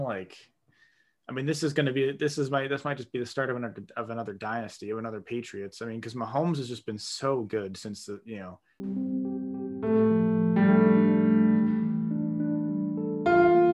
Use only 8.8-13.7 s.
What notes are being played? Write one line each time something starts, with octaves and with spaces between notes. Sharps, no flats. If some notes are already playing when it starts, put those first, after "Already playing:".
Already playing: G3 C4 G4
C4
G4
G4
A2 A3
F3
F3
G3
A3 D4
D4
A3
E3
E3
D4
D4
G3
A4
E3 F4
A#3